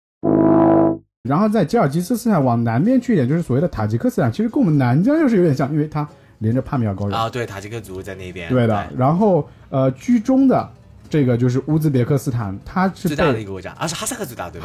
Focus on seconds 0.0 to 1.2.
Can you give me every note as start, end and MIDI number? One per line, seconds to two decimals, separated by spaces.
0.24 0.90 32
0.24 0.90 64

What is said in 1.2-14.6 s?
然后在吉尔吉斯斯坦往南边去一点，就是所谓的塔吉克斯坦，其实跟我们南疆又是有点像，因为它连着帕米尔高原啊。对，塔吉克族在那边。对的。然后，呃，居中的。这个就是乌兹别克斯坦，它是最大的一个国家，啊是哈萨克最大对吧？